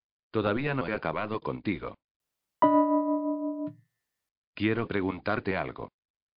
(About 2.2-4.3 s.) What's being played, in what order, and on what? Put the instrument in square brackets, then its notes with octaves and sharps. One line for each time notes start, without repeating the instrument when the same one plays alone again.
[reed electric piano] D4 D#5 B5